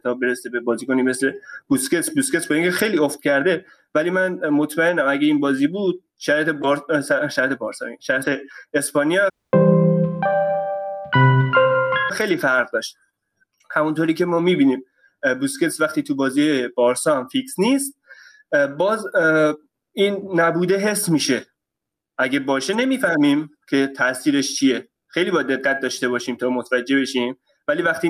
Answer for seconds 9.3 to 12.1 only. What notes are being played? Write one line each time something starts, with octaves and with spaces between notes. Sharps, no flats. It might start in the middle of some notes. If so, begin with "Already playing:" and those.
E3 G3 C5
D5 G5
C3 B5 F#6
C5 C6 F6
C6 F6 G#6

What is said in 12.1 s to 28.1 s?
خیلی فرق داشت. همونطوری که ما می‌بینیم بوسکتس وقتی تو بازی بارسا هم فیکس نیست باز این نبوده حس میشه. اگه باشه نمی‌فهمیم که تاثیرش چیه. خیلی با دقت داشته باشیم تا متوجه بشیم. ولی وقتی